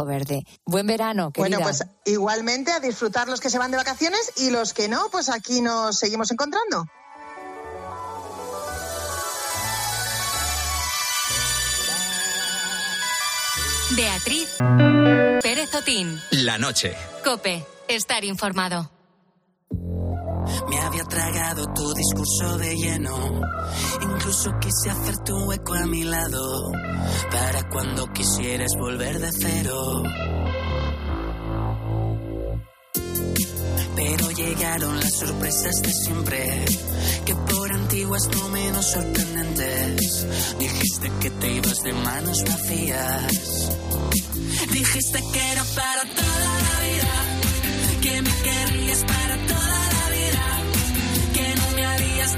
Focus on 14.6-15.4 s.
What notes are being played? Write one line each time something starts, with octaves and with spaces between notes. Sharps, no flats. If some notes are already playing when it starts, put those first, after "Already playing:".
Already playing: B2
D4
B3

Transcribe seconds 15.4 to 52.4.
Pérez Otín. La noche. Cope. Estar informado. Me había tragado tu discurso de lleno. Incluso quise hacer tu hueco a mi lado. Para cuando quisieras volver de cero. Pero llegaron las sorpresas de siempre. Que por antiguas no menos sorprendentes. Dijiste que te ibas de manos vacías. Dijiste que era para toda la vida. Que me querrías para toda la vida. Que no me harías